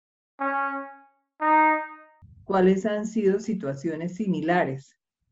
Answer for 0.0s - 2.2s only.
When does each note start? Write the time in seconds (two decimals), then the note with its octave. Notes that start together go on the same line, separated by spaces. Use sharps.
0.40 C#4
1.41 D#4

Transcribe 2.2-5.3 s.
cuáles han sido situaciones similares